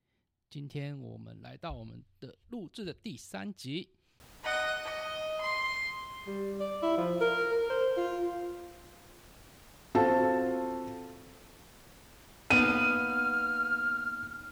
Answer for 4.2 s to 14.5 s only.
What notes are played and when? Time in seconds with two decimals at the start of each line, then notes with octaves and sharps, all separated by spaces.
4.43 D#5 F#5
4.84 D#5
5.41 C6
6.27 G3
6.60 D5
6.83 E4
6.98 F3
7.21 A#4
7.52 A#4
7.70 C5
7.97 F4
9.95 C4 F4 F#4 A4 C5 A5
12.50 A#3 B3 D#4 F6 D#7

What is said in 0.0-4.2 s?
今天我们来到我们的录制的第三集。